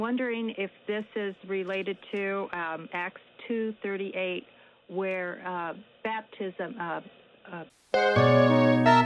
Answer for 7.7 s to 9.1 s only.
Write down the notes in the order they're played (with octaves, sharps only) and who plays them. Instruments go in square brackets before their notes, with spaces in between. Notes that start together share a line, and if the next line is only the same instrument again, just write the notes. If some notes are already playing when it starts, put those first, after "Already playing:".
[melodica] G#3 [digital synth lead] C5 [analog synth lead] F#5
[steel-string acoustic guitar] B2 [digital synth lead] C#5 [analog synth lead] D5
[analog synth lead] D#4
[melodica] A#4 A5 A#5 [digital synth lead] E5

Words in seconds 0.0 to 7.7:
wondering if this is related to um, Acts 2:38, where uh, baptism. Uh, uh,